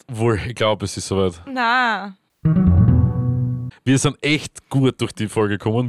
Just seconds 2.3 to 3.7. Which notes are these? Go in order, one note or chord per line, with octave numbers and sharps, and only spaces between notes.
D#3
F#3
F2
A2
B2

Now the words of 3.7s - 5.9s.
Wir sind echt gut durch die Folge gekommen.